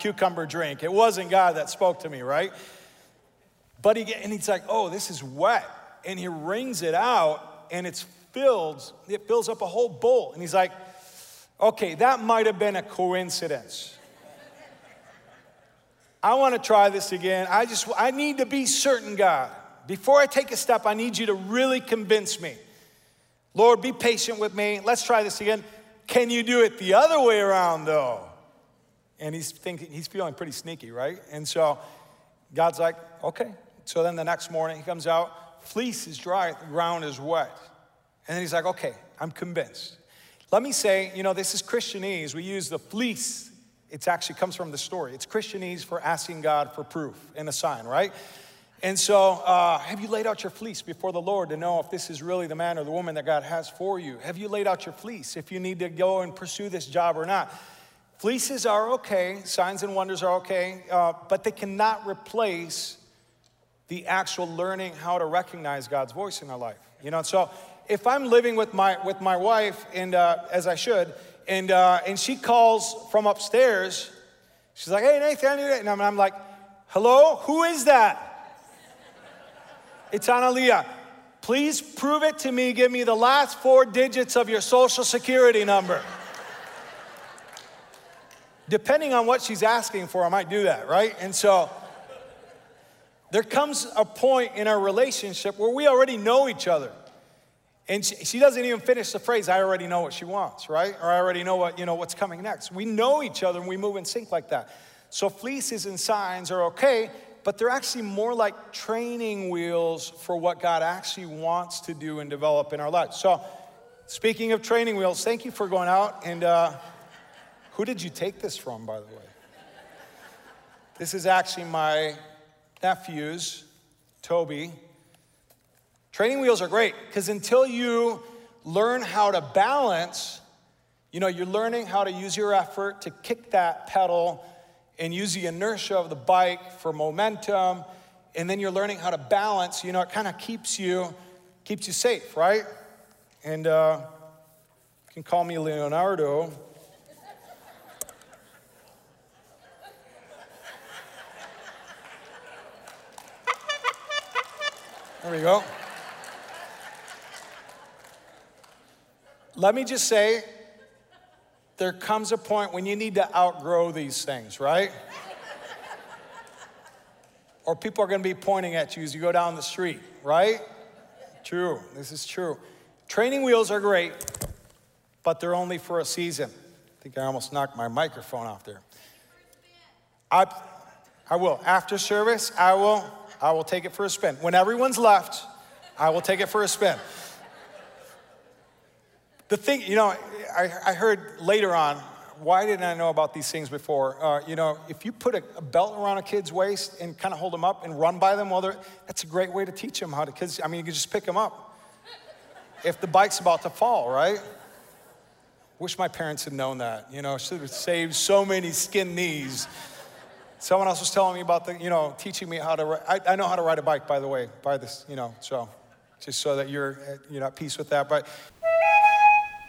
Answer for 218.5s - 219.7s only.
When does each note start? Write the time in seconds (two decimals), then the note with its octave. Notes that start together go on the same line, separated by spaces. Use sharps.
218.63 E5
218.82 G#5
219.02 G#5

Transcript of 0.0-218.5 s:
cucumber drink. It wasn't God that spoke to me, right? But he, and he's like, oh, this is wet. And he wrings it out and it's filled, it fills up a whole bowl. And he's like, okay, that might have been a coincidence. I want to try this again. I just, I need to be certain, God. Before I take a step, I need you to really convince me. Lord, be patient with me. Let's try this again. Can you do it the other way around, though? And he's thinking, he's feeling pretty sneaky, right? And so God's like, okay. So then the next morning he comes out, fleece is dry, the ground is wet. And then he's like, okay, I'm convinced. Let me say, you know, this is Christianese. We use the fleece it actually comes from the story. It's Christianese for asking God for proof and a sign, right? And so, uh, have you laid out your fleece before the Lord to know if this is really the man or the woman that God has for you? Have you laid out your fleece if you need to go and pursue this job or not? Fleeces are okay, signs and wonders are okay, uh, but they cannot replace the actual learning how to recognize God's voice in our life. You know, so if I'm living with my with my wife, and uh, as I should, and, uh, and she calls from upstairs. She's like, hey, Nathan, and I'm, I'm like, hello, who is that? It's Analia. Please prove it to me. Give me the last four digits of your social security number. Depending on what she's asking for, I might do that, right? And so there comes a point in our relationship where we already know each other. And she, she, doesn't even finish the phrase, I already know what she wants, right? Or I already know what, you know, what's coming next. We know each other and we move in sync like that. So fleeces and signs are okay, but they're actually more like training wheels for what God actually wants to do and develop in our lives. So speaking of training wheels, thank you for going out. And uh, who did you take this from, by the way? This is actually my nephew's, Toby. Training wheels are great because until you learn how to balance, you know, you're learning how to use your effort to kick that pedal and use the inertia of the bike for momentum. And then you're learning how to balance, you know, it kind of keeps you, keeps you safe, right? And uh, you can call me Leonardo. There we go. Let me just say, there comes a point when you need to outgrow these things, right? or people are going to be pointing at you as you go down the street, right? True, this is true. Training wheels are great, but they're only for a season. I think I almost knocked my microphone off there. I, I will. After service, I will, I will take it for a spin. When everyone's left, I will take it for a spin. The thing, you know, I, I heard later on, why didn't I know about these things before? Uh, you know, if you put a, a, belt around a kid's waist and kind of hold them up and run by them while they're, that's a great way to teach them how to, because, I mean, you can just pick them up if the bike's about to fall, right? Wish my parents had known that. You know, should have saved so many skin knees. Someone else was telling me about the, you know, teaching me how to, I, I know how to ride a bike, by the way, by this, you know, so just so that you're, you're at peace with that. But